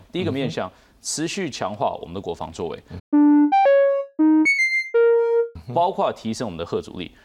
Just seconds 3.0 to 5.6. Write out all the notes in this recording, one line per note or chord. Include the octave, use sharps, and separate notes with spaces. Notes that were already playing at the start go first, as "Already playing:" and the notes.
D4
G5
C#5
D#4
C#7
C7
A#4